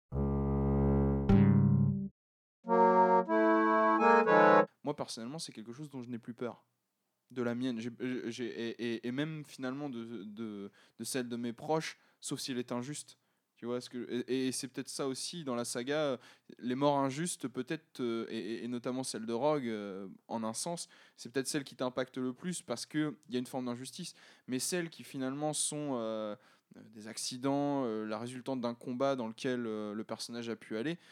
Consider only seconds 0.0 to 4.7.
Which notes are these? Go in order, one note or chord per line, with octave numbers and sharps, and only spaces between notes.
C#2
G#2 C#3 G3
F#3 A#3
A3 E4
G#3 A#3 A4 G#5
D#3 F3 G#3 A4 B4 C#5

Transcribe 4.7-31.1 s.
Moi, personnellement, c'est quelque chose dont je n'ai plus peur. De la mienne. J'ai- j'ai- et, même finalement de, de, celle de mes proches, sauf si elle est injuste. Tu vois ce que et, c'est peut-être ça aussi dans la saga, euh, les morts injustes peut-être euh, et, notamment celle de Rogue euh, en un sens, c'est peut-être celle qui t'impacte le plus parce que il y a une forme d'injustice, mais celles qui finalement sont euh, euh, des accidents, euh, la résultante d'un combat dans lequel euh, le personnage a pu aller,